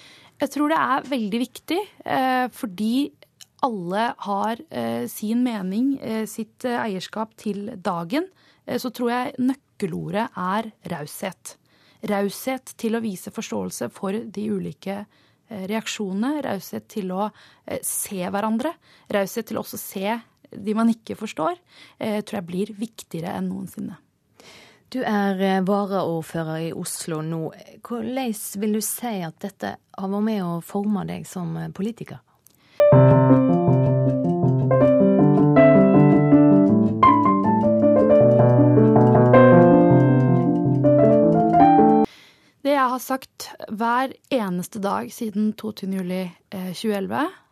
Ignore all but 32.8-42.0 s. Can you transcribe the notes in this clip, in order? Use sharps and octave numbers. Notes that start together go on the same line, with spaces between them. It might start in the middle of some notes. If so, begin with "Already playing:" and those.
Already playing: D5
C3
C3
C4
F3
C3
C3
C4
F3
C3
C3
C5
C4 D5
G3
D3
D3
C4 E5
G3
D3
D3
D4
G3
A2
A2
C6
D4 B5
G3 C6
A2 A5
A2 D5
D4 D5
C5
A3
D5
B2
B2
D4
A3
B2
B2
B3 C5
F3
D4
C3
B3
F3
D4
C3
D4 D5
A3 E5
D5
E3
F5
E3
F5
D4 G5
A3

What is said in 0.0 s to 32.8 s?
Jeg tror det er veldig viktig, fordi alle har eh, sin mening, eh, sitt eh, eierskap til dagen, så tror jeg nøkkelordet er raushet. Raushet til å vise forståelse for de ulike reaksjonene. Raushet til å se hverandre. Raushet til også å se de man ikke forstår. tror jeg blir viktigere enn noensinne. Du er varaordfører i Oslo nå. Hvordan vil du si at dette har vært med å forme deg som politiker?